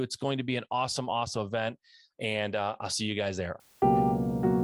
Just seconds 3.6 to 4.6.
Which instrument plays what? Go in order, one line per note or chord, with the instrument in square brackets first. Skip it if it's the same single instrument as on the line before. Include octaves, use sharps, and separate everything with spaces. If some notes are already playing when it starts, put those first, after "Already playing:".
[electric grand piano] C#2 B2 F#3 A#3 [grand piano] G4
[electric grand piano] B2 F#3 A#3 [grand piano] F#4